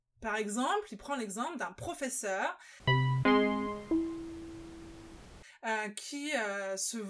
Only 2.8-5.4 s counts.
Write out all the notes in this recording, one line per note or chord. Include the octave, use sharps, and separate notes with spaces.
C3 B5
G#3 C4 C6
E4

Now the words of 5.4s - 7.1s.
euh, qui, euh,